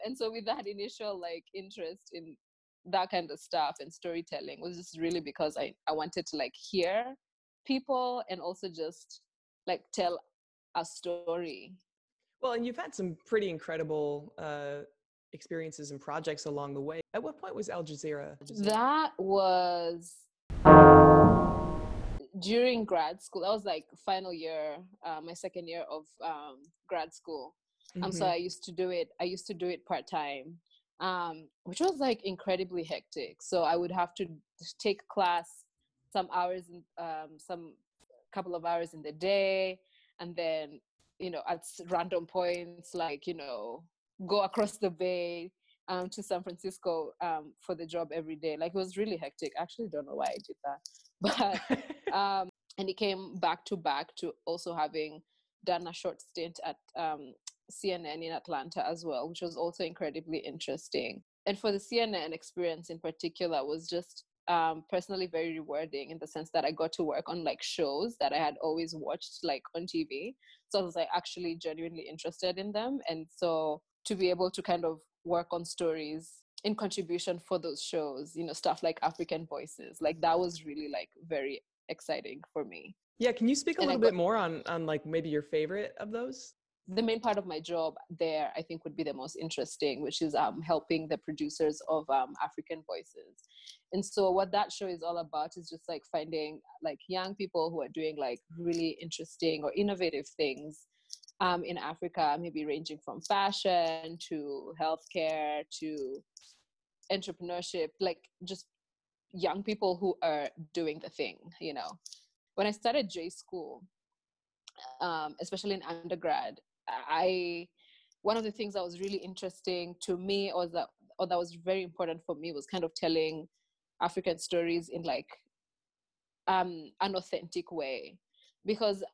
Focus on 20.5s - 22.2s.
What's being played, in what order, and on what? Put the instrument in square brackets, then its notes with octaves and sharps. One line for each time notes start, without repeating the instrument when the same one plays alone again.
[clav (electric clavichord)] F2 D#3 F#3